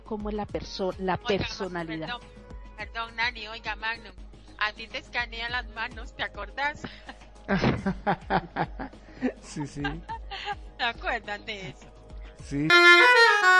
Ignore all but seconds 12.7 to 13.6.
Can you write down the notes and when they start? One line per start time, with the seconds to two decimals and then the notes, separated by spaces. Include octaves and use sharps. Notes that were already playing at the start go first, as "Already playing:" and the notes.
Already playing: F4
13.01 B4
13.15 A#4
13.29 G#4
13.43 F#4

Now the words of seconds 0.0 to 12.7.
cómo es la persona, la personalidad. Perdón, perdón, Nani, oiga, Magnum, a ti te escanean las manos, ¿te acordás? sí, sí. Acuérdate de eso. Sí,